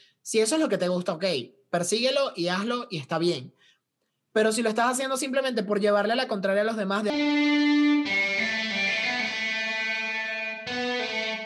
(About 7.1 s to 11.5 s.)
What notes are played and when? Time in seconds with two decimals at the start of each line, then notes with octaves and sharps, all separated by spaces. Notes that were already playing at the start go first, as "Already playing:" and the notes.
Already playing: D4
8.06 G3
8.38 A3
8.71 G3
8.87 A3
9.04 B3
9.20 A3
10.67 B3
10.99 A3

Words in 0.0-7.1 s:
Si eso es lo que te gusta, ok, persíguelo y hazlo y está bien. Pero si lo estás haciendo simplemente por llevarle a la contraria a los demás, de